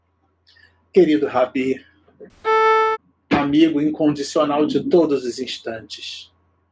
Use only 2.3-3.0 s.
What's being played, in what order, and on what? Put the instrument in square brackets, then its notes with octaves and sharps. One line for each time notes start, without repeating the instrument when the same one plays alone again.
[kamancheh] A4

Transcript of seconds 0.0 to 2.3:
Querido Rabi,